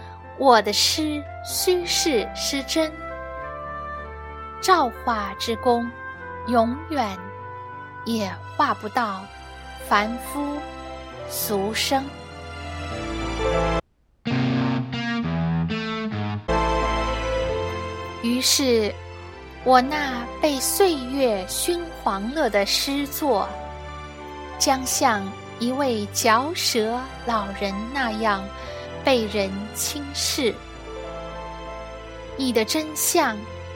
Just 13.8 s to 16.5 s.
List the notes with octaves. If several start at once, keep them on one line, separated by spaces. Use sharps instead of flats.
C3 A#3
A#3
E2
A3
G#2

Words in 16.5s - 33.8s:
于是，我那被岁月熏黄了的诗作，将像一位嚼舌老人那样被人轻视。你的真相，